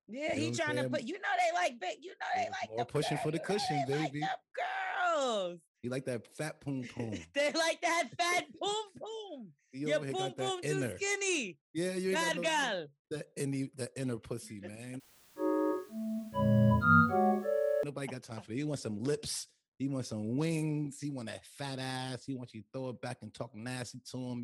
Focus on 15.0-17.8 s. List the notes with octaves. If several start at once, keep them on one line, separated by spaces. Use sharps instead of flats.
D#4 F#4 G#4 C#5
A3
F2 A#2 D3 G#3 C#5 B5
G2 E3 A#3 D#6 F6
G#3 F#4 G4 C#5 F#5
A4 C#5 D5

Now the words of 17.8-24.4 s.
Nobody got time for that. He wants some lips. He wants some wings. He want that fat ass. He wants you to throw it back and talk nasty to him.